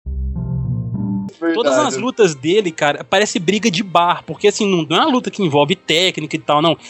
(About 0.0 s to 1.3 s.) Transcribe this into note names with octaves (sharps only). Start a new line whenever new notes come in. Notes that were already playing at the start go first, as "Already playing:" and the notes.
C2
C3 F3
A#2
G3 A#3 D4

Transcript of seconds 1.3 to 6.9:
Verdade. Todas as lutas dele, cara, parece briga de bar, porque assim, não, não é uma luta que envolve técnica e tal, não.